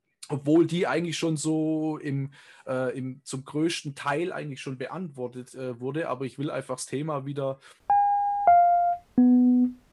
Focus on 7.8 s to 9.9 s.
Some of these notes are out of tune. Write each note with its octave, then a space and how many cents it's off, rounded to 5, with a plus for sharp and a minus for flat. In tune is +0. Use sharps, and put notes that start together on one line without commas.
G#5 -40
F5 +0
B3 +10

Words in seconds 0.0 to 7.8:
Obwohl die eigentlich schon so im, äh, im, zum größten Teil eigentlich schon beantwortet äh, wurde, aber ich will einfach das Thema wieder